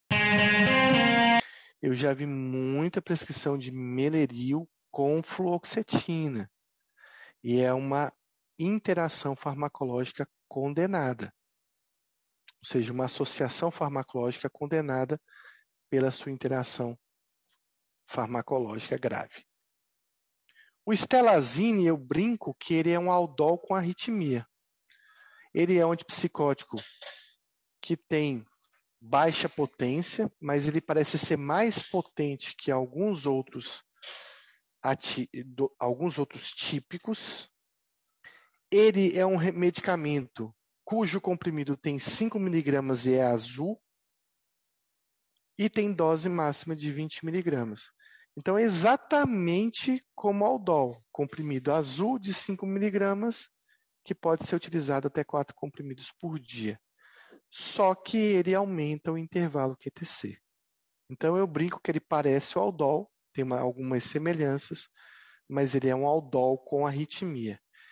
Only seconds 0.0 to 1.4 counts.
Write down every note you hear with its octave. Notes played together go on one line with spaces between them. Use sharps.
G#3
G#3
C4
A#3